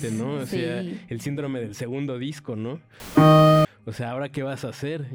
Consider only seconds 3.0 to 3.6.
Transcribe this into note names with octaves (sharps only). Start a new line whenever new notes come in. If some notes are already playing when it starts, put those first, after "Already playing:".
D#3 D#5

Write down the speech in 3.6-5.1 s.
O sea, ahora qué vas a hacer?